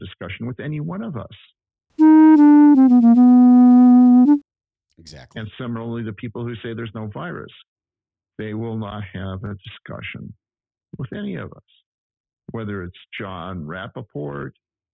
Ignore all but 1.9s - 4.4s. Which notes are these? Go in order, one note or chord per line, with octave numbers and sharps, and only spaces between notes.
D#4
D4
C4
B3
A#3
B3
D4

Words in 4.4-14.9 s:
Exactly. And similarly, the people who say there's no virus, they will not have a discussion with any of us, whether it's Jon Rappoport